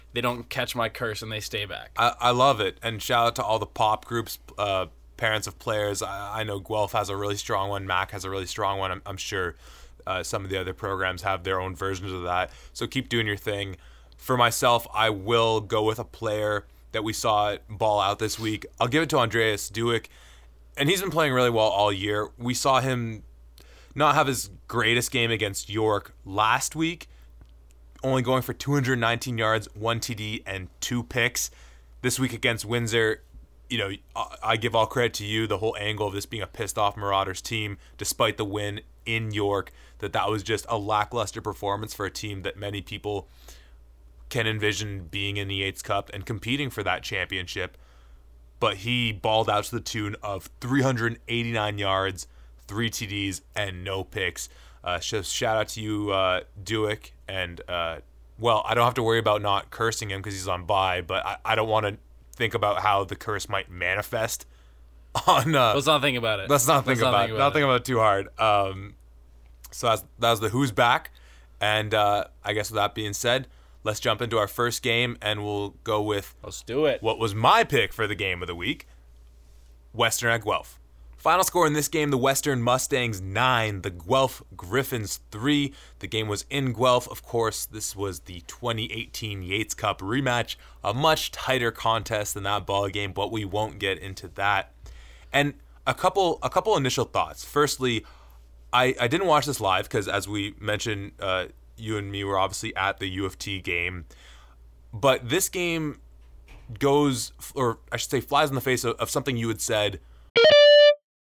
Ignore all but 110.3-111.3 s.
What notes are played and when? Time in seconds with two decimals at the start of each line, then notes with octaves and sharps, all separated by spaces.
110.37 A#4
110.44 D#5
110.52 D5